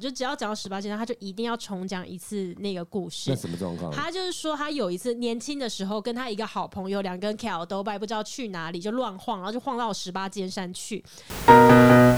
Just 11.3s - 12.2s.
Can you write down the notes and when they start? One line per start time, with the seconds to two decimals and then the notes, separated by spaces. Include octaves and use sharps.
11.48 B2 A#4 A#5
11.69 B2
11.90 B2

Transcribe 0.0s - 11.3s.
就只要讲到十八阶段，他就一定要重讲一次那个故事。那什么状况？他就是说，他有一次年轻的时候，跟他一个好朋友两个人桥都拜，不知道去哪里就乱晃，然后就晃到十八尖山去。